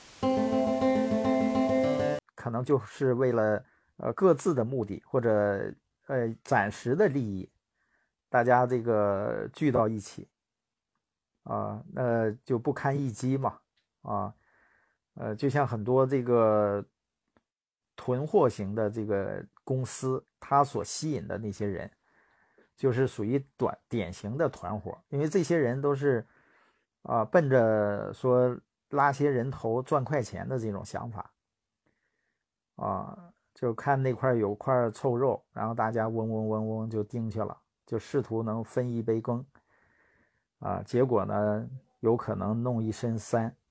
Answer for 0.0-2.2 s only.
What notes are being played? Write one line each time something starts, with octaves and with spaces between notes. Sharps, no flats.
C4
A3
C4
C4
C4
A3
A3
C4
A3
C4
C4
D3
D3